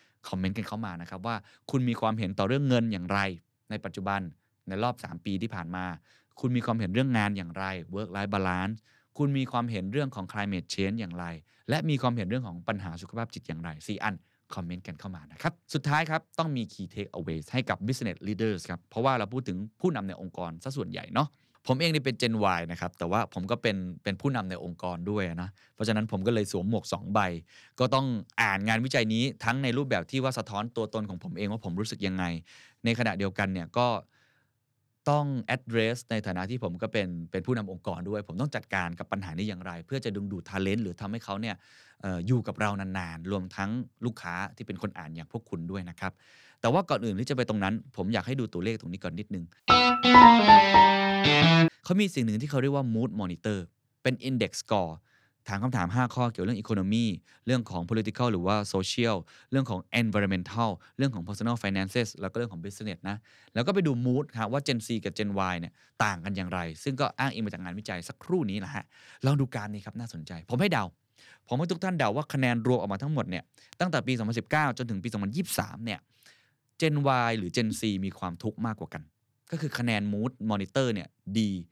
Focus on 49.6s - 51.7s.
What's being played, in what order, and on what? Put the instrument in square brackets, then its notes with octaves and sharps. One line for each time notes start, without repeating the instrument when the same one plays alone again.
[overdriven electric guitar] B3 [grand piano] E6
[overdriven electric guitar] B3
[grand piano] B5
[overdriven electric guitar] A#3 [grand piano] A#5
[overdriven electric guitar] G#3
[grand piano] A5
[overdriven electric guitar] G3
[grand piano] A#5
[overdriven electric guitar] D3
E3